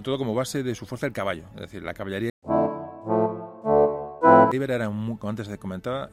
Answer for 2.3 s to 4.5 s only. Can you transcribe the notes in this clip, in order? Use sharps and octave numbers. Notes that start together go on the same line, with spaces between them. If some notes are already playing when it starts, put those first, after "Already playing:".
F2 D3 A3 E4
A2 F3 A3
D2 D3 A3
A2 F3 C4 E4 B4